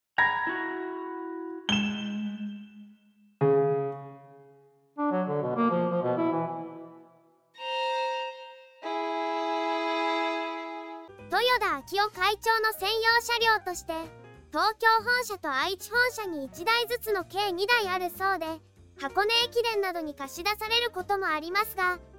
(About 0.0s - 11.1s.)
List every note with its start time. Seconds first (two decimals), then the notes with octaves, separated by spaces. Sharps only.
0.18 A#5 B5 G#6 A#6
0.47 E4 F#4
1.69 G#3 E7 G7
3.41 C#3
4.98 D4
5.11 F#3
5.28 D3
5.42 B2
5.56 A#3
5.71 F3
5.91 F3
6.03 B2
6.17 E4
6.33 E3
7.58 C5 A#5
8.83 E4 G#4